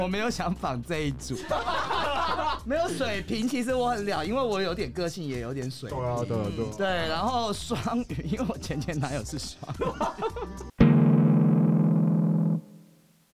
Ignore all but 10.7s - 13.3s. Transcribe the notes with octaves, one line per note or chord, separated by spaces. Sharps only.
D3 E3 G#3 A#3